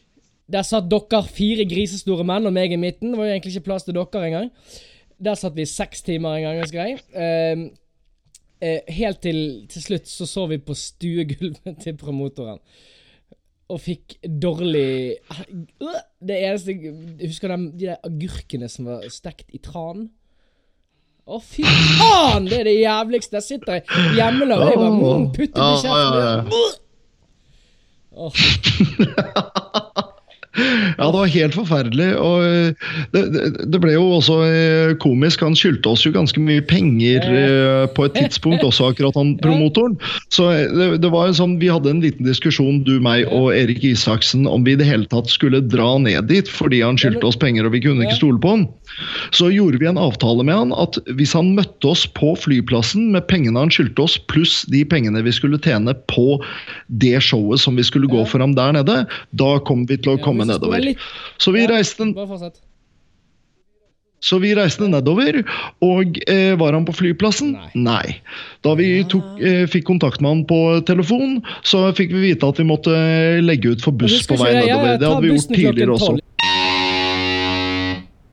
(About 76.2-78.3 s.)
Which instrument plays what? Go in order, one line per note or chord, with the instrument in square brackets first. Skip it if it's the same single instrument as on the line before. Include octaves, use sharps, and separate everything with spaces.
[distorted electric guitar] F#2 A#5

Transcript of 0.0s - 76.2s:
Der satt dere fire grisestore menn og meg i midten. Det var jo egentlig ikke plass til dere engang. Der satt vi seks timer en gang. ganske grei. Uh, uh, helt til, til slutt så så vi på stuegulvet til promotoren. Og fikk dårlig Det eneste jeg Husker de, de der agurkene som var stekt i tran? Å, fy faen! Det er det jævligste. Der sitter jeg hjemmelagd. Jeg bare mm, putter i kjeften. Åh, Ja, det var helt forferdelig. Og eh, det, det, ble jo også eh, komisk. Han skyldte oss jo ganske mye penger eh, på et tidspunkt også, akkurat han promotoren. Så det, det var jo sånn, Vi hadde en liten diskusjon, du, meg og Erik Isaksen, om vi i det hele tatt skulle dra ned dit fordi han skyldte oss penger og vi kunne ikke stole på han. Så gjorde vi en avtale med han at hvis han møtte oss på flyplassen med pengene han skyldte oss, pluss de pengene vi skulle tjene på det showet som vi skulle gå for ham der nede, da kom vi til å komme nedover. Så vi reiste, så vi reiste nedover, og eh, var han på flyplassen? Nei. Da vi tok, eh, fikk kontakt med han på telefon, så fikk vi vite at vi måtte legge ut for buss på vei nedover. Ja, ja, Det hadde vi gjort tidligere også.